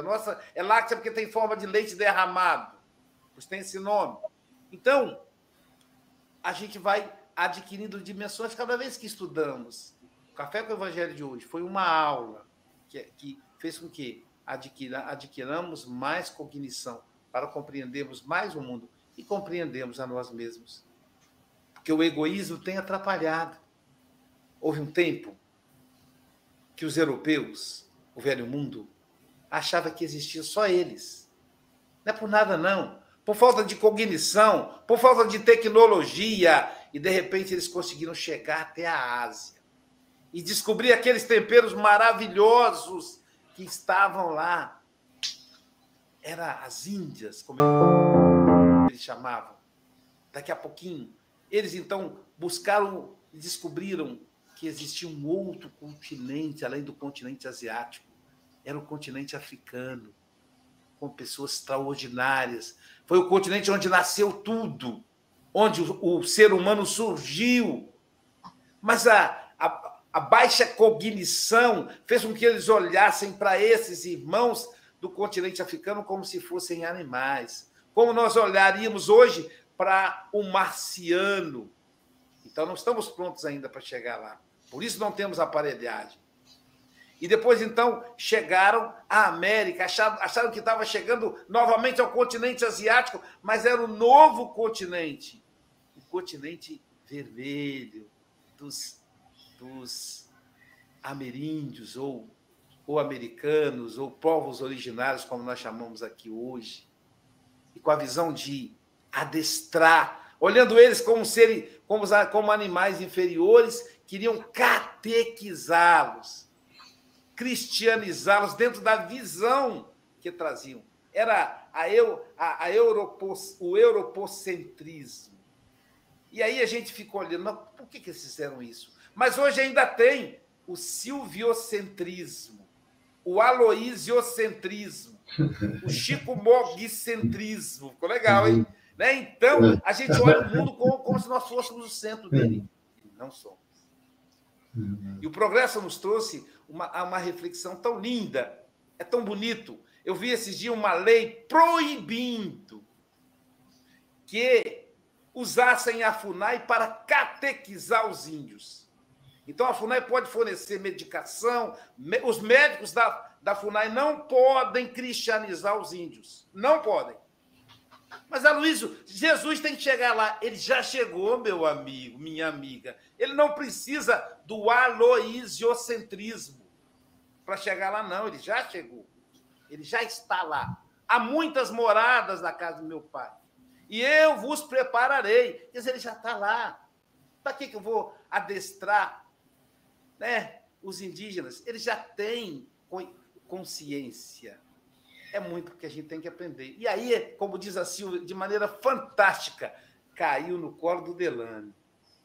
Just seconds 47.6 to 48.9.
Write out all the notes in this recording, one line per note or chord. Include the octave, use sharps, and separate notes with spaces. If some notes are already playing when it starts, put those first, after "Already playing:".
Already playing: D3 D6
F3
F2
F2